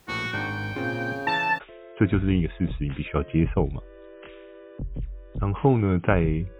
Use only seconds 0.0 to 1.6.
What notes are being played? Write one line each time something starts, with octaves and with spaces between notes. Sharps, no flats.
A#1 A2 F#4
G#1 G#2 D4 G5
A#2 C#3 C4 F4
E3 A5